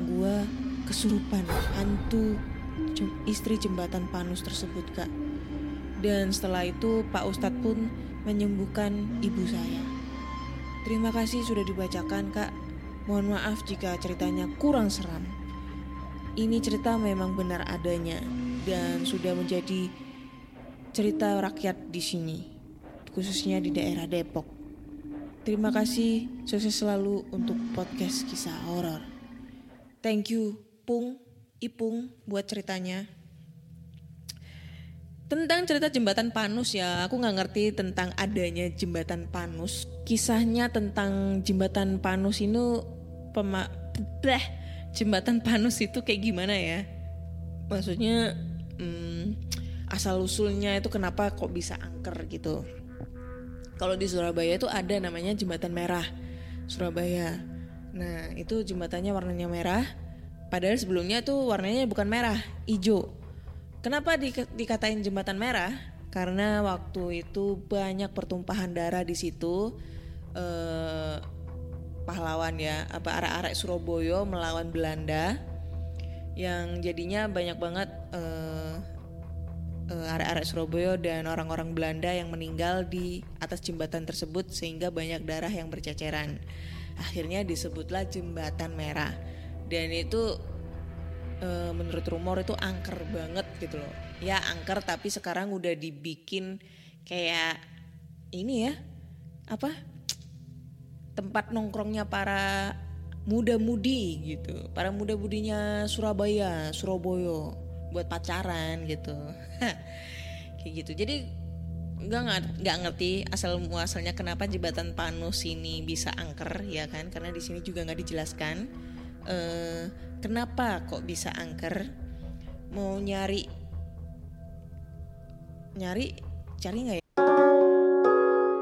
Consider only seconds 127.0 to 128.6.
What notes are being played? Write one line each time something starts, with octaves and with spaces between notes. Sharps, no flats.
C#4 F#4
D4
C#4
F#4
G#4 B4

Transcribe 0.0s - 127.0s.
gua kesurupan hantu istri jembatan Panus tersebut kak. Dan setelah itu Pak Ustadz pun menyembuhkan ibu saya. Terima kasih sudah dibacakan kak. Mohon maaf jika ceritanya kurang seram. Ini cerita memang benar adanya dan sudah menjadi cerita rakyat di sini, khususnya di daerah Depok. Terima kasih, sukses selalu untuk podcast kisah horor. Thank you, Pung, Ipung, buat ceritanya. Tentang cerita jembatan Panus ya, aku nggak ngerti tentang adanya jembatan Panus. Kisahnya tentang jembatan Panus ini pema bleh, jembatan Panus itu kayak gimana ya? Maksudnya hmm, asal usulnya itu kenapa kok bisa angker gitu? Kalau di Surabaya itu ada namanya jembatan merah Surabaya. Nah itu jembatannya warnanya merah. Padahal sebelumnya itu warnanya bukan merah, hijau. Kenapa di, dikatain jembatan merah? Karena waktu itu banyak pertumpahan darah di situ. Eh, pahlawan ya, apa arek-arek Surabaya melawan Belanda, yang jadinya banyak banget eh, arek-arek Surabaya dan orang-orang Belanda yang meninggal di atas jembatan tersebut sehingga banyak darah yang berceceran. Akhirnya disebutlah jembatan merah. Dan itu eh, menurut rumor itu angker banget gitu loh. Ya angker tapi sekarang udah dibikin kayak ini ya. Apa? Tempat nongkrongnya para muda-mudi gitu. Para muda-mudinya Surabaya, Surabaya buat pacaran gitu. kayak gitu. Jadi nggak nggak- ngerti asal muasalnya kenapa jembatan Panus ini bisa angker ya kan? Karena di sini juga nggak dijelaskan. Eh kenapa kok bisa angker? Mau nyari nyari cari nggak